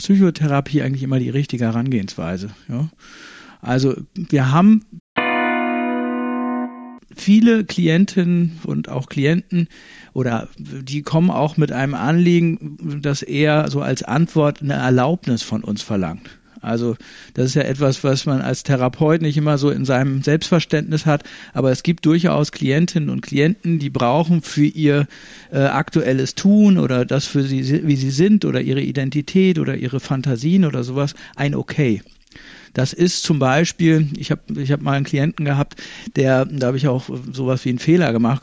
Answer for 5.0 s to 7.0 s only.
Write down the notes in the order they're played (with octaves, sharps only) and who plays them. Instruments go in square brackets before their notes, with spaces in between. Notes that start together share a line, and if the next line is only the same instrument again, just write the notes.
[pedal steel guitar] B3 D#4 F4 B4 D5